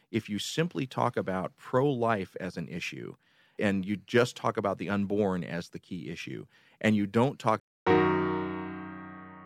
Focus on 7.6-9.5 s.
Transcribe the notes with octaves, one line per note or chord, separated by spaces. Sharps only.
F#2 D#3 F#4 A#4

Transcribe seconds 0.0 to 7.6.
if you simply talk about pro life as an issue, and you just talk about the unborn as the key issue, and you don't talk